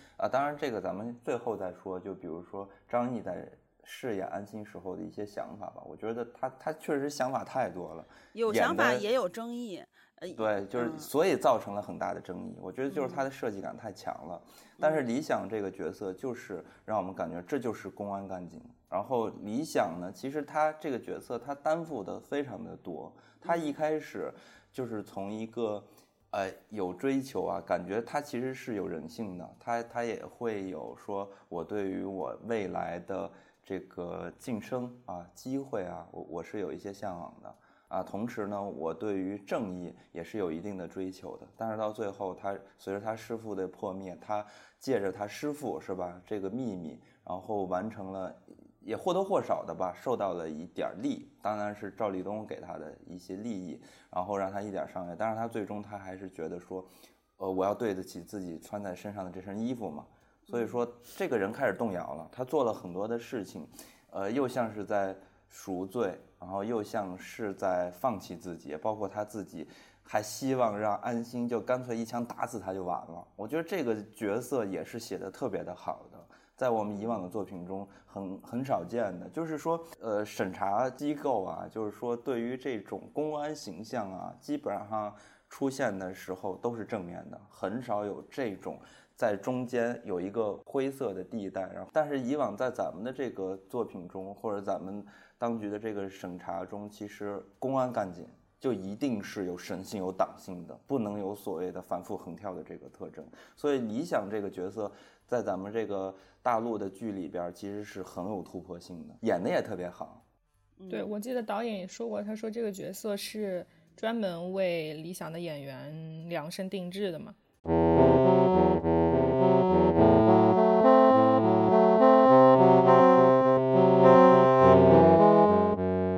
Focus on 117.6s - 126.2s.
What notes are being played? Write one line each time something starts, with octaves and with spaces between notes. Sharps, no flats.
E2
C3
F#3
E2
E2
C3
F#3
E2
A2
F#3
A3
C4
A2
F#3
A3
C4
C3
F#3
C4
C3
C3
F#3
C4
C3
F#2
E3
G#3
F#2
F#2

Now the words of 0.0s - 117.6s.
啊，当然这个咱们最后再说。就比如说张译在饰演安心时候的一些想法吧，我觉得他他确实想法太多了，有想法也有争议。对，就是所以造成了很大的争议。我觉得就是他的设计感太强了。但是李想这个角色就是让我们感觉这就是公安干警。然后李想呢，其实他这个角色他担负的非常的多。他一开始就是从一个呃有追求啊，感觉他其实是有人性的。他他也会有说我对于我未来的这个晋升啊机会啊，我我是有一些向往的。啊，同时呢，我对于正义也是有一定的追求的。但是到最后，他随着他师傅的破灭，他借着他师傅是吧这个秘密，然后完成了，也或多或少的吧受到了一点利，当然是赵立东给他的一些利益，然后让他一点上位。但是他最终他还是觉得说，呃，我要对得起自己穿在身上的这身衣服嘛。所以说，这个人开始动摇了。他做了很多的事情，呃，又像是在。赎罪，然后又像是在放弃自己，包括他自己还希望让安心就干脆一枪打死他就完了。我觉得这个角色也是写的特别的好的，在我们以往的作品中很很少见的，就是说，呃，审查机构啊，就是说对于这种公安形象啊，基本上出现的时候都是正面的，很少有这种。在中间有一个灰色的地带，然后，但是以往在咱们的这个作品中，或者咱们当局的这个审查中，其实公安干警就一定是有神性、有党性的，不能有所谓的反复横跳的这个特征。所以，理想这个角色在咱们这个大陆的剧里边，其实是很有突破性的，演的也特别好。对，我记得导演也说过，他说这个角色是专门为理想的演员量身定制的嘛。